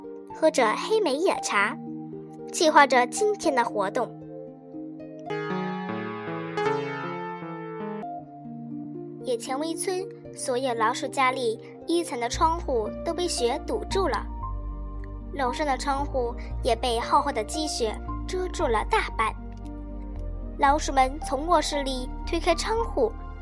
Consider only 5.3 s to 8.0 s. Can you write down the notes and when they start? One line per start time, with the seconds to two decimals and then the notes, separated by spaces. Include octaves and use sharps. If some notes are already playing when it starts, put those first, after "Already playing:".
Already playing: D#3 G#4
5.50 F#3
5.89 A2
6.27 E3
6.57 G#4
6.65 C#3 A4
7.03 F3
7.42 E3
7.80 G#3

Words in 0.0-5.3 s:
喝着黑莓野茶，计划着今天的活动。